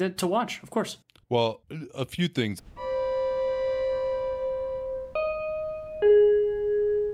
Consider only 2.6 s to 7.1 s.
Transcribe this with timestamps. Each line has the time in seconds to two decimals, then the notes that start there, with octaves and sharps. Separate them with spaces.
2.78 C5 D5 B5
5.15 D#5
6.02 G#4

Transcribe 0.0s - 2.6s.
that, to watch, of course. Well, a few things